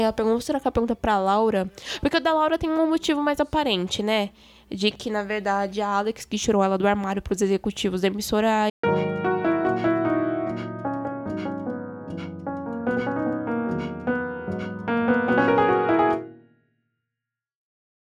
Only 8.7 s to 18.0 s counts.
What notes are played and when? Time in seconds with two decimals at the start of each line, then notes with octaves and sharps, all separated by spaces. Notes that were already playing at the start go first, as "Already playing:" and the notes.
8.83 G#2 D#3 F#3 A#4
9.24 F#4
9.44 E4
9.64 A#2 F#3 F#4
9.84 E4
10.05 D#4
10.45 A#2 F#3
10.85 C#4
11.05 C#4
11.25 G#2 F#3 D#4
11.45 C#4
11.66 B3
12.06 F#2 E3
12.46 C#4
12.66 A#3
12.86 A#2 F#3 B3
12.97 B3
13.06 C#4
13.16 D#4
13.26 B3
13.47 A#3
13.66 E2 D#3 F#3
14.07 B3
14.47 G#2 F#3
14.88 A#3
15.08 B3
15.27 A#2 F#3 B3
15.38 C#4
15.48 A#4
15.58 G#4
15.69 F#4
15.89 E4
15.99 G#4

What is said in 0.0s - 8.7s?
ela pergunta. Será que ela pergunta pra Laura? Porque o da Laura tem um motivo mais aparente, né? De que, na verdade, a Alex que tirou ela do armário para os executivos da emissora